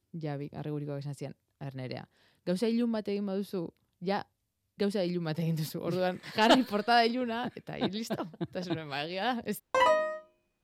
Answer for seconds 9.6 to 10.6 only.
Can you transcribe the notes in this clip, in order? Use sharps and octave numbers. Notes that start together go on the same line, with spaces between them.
C5
B5
D#5